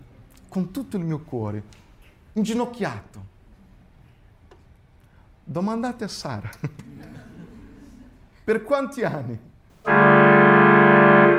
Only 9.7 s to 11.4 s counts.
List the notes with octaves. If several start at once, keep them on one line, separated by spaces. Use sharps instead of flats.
D3 G3 A3 F4 G#4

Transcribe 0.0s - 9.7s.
con tutto il mio cuore, inginocchiato. Domandate a Sara, per quanti anni